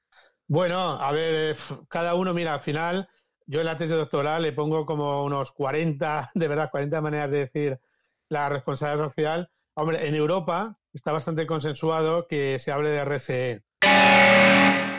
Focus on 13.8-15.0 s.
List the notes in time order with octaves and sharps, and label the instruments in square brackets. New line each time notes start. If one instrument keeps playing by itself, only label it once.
[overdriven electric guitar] G3 C#4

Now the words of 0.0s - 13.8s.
Bueno, a ver, cada uno, mira, al final, yo en la tesis doctoral le pongo como unos 40, de verdad, 40 maneras de decir la responsabilidad social. Hombre, en Europa está bastante consensuado que se hable de RSE,